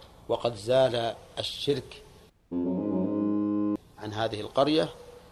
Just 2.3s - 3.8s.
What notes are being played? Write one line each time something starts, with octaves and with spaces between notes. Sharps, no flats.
F2
F#2
G#2
F#2
G#2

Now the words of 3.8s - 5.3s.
عن هذه القرية